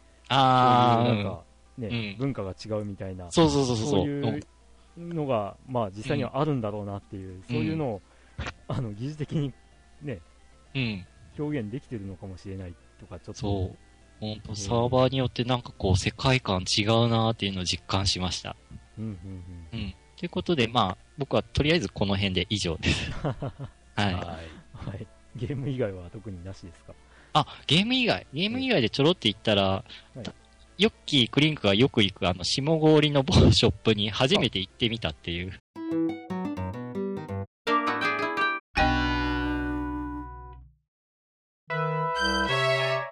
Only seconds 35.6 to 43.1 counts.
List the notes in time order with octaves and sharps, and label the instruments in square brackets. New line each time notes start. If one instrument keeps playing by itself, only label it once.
[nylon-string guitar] E4
E3
F#5
F#3
D4
F#2
B2
G3
D#3
G2
[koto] A#3 D4 A#4 E5 F5
A2 A3 B3 E4 F#4
G#4 D5 E5 G5
E4 G#4
G4 G5
[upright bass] B1 C#3 [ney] D4 [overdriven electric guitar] F#4 B4 [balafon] D#5 G5 G#5
[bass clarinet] D#3 [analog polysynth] B4 E5
[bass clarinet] C2 [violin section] G6
[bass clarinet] C3 [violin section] C#5 E5
[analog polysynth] D5 G#5 A#5